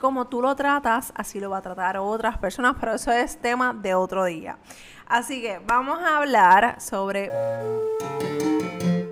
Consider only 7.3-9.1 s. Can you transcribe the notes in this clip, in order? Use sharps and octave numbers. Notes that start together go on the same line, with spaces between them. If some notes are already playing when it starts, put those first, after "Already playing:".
Already playing: A#2 C#5
A4
C#3
D3
D#3
F3
F3